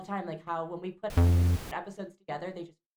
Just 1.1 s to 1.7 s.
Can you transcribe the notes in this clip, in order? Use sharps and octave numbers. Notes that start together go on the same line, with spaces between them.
F2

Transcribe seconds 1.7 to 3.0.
episodes together, they just